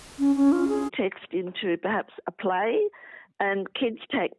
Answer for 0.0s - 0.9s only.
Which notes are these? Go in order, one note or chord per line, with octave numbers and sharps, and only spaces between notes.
C#4
C#4
F4
G#4